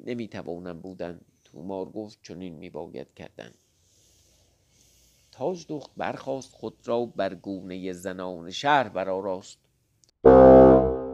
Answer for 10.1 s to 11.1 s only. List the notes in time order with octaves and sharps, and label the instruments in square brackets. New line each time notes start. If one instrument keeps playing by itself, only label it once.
[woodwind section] C2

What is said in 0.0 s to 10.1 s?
نمی توانم بودن. تومار گفت چنین می باید کردن. تاج دخت برخواست خود را بر گونه زنان شهر برآراست